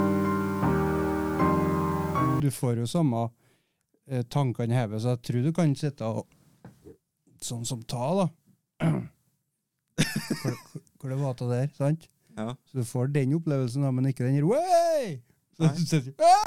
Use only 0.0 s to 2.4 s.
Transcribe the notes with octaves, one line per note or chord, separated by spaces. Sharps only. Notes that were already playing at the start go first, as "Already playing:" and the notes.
Already playing: G2 D#3 G3 C6
C6
D#2 D#3 G3 A#5
F2 D#3 G3 C6
C3 D#3 C#6